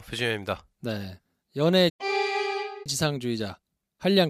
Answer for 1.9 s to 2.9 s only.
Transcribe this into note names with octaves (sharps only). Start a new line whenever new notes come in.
G4 G#4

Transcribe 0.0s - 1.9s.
배준현입니다. 네. 연애